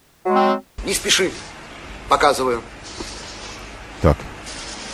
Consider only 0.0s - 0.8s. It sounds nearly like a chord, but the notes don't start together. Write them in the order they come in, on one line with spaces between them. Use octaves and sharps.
F#3 G#3 C4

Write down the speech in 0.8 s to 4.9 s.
Не спеши. Показываю. Так.